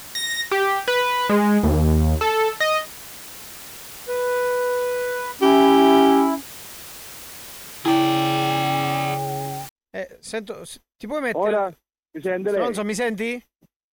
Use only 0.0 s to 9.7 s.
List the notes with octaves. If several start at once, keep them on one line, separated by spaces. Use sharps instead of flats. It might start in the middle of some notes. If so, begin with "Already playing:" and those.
A#6
G4
B4
G#3
D#2
A4
D#5
B4
C#4 E4 G4
C#3 E4 G#4 D5 G5